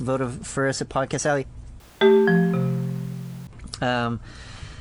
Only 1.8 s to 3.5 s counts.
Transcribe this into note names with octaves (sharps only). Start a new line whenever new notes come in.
A3 G4
F3
C3